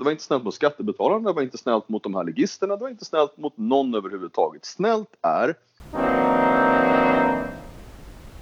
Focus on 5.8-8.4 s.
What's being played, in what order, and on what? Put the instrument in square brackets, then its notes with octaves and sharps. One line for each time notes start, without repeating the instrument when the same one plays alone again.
[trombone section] E3 F#3 A#3 C4 D4 D#4